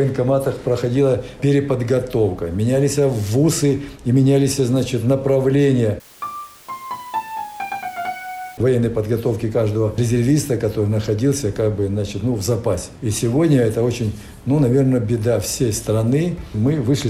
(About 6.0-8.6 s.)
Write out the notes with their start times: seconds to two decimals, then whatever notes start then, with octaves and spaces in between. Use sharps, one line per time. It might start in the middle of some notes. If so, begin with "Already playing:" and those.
6.22 D6
6.69 C6
6.91 B5
7.14 A5
7.37 G#5
7.60 G5
7.72 G5
7.83 F#5
7.96 F5
8.05 F#5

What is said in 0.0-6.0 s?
военкоматах проходила переподготовка. Менялись вузы и менялись, значит, направления